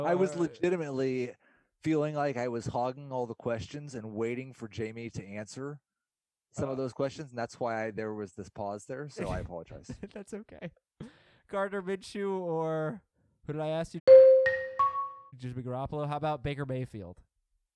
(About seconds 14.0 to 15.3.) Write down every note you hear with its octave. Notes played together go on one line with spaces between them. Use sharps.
C5
A#6
C#6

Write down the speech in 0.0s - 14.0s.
I was uh, legitimately feeling like I was hogging all the questions and waiting for Jamie to answer some Uh. of those questions, and that's why I, there was this pause there. So I apologize. That's okay. Gardner Minshew or who did I ask you?